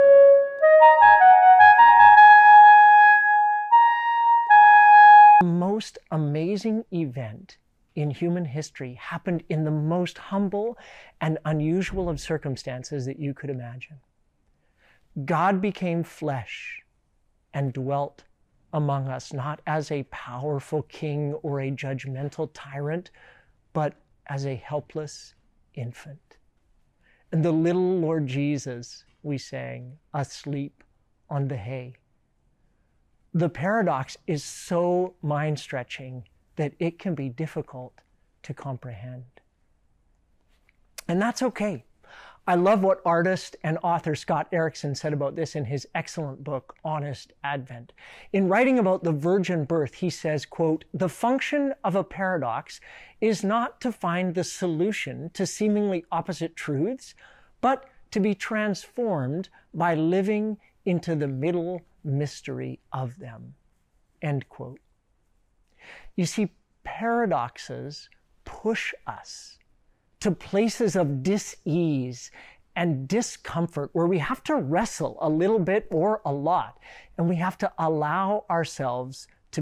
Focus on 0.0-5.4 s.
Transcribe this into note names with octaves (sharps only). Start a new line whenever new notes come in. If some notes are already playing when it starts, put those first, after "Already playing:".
Already playing: C#5
D#5
A#5
G#5
F#5
F#5
G#5
A#5
G#5
G#5
A#5
G#5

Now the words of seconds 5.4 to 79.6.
most amazing event in human history happened in the most humble and unusual of circumstances that you could imagine. God became flesh and dwelt among us, not as a powerful king or a judgmental tyrant, but as a helpless infant. And the little Lord Jesus, we sang, asleep on the hay. The paradox is so mind stretching that it can be difficult to comprehend. And that's okay. I love what artist and author Scott Erickson said about this in his excellent book, Honest Advent. In writing about the virgin birth, he says, quote, the function of a paradox is not to find the solution to seemingly opposite truths, but to be transformed by living into the middle mystery of them. End quote. You see, paradoxes push us to places of dis-ease and discomfort where we have to wrestle a little bit or a lot and we have to allow ourselves to